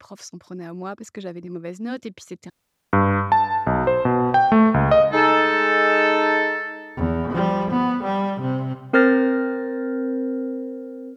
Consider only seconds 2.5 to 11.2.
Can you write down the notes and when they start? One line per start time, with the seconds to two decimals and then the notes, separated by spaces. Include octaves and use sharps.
2.93 G2
3.32 A5
3.67 B1
3.87 C5
4.05 B2
4.34 G5
4.52 A3
4.74 C#2
4.91 D#5
5.13 G#3 D#4 A4
6.97 E2
7.31 F3 G3
7.70 B3
8.03 G3
8.40 C3
8.93 C4 A#4 C5 F6 A6 A#6